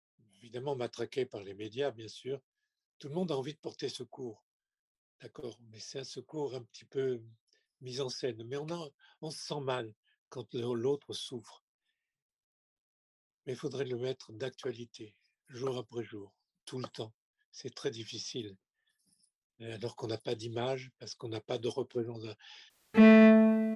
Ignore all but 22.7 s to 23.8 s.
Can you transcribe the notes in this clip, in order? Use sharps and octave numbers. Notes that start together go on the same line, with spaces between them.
A3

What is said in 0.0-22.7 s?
évidemment matraqué par les médias, bien sûr, tout le monde a envie de porter secours. D'accord, mais c'est un secours un petit peu mis en scène. Mais on, on se sent mal quand l'autre souffre. Mais il faudrait le mettre d'actualité, jour après jour, tout le temps. C'est très difficile, alors qu'on n'a pas d'image, parce qu'on n'a pas de représentation